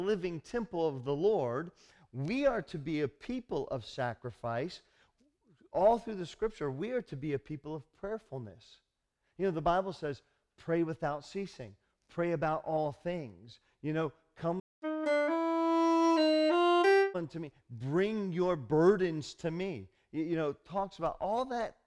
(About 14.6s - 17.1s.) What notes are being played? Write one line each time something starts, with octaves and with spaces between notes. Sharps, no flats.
D#4
D4
E4
D#4
F4
G4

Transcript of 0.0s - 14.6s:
living temple of the Lord. We are to be a people of sacrifice. All through the scripture, we are to be a people of prayerfulness. You know, the Bible says, pray without ceasing, pray about all things. You know, Come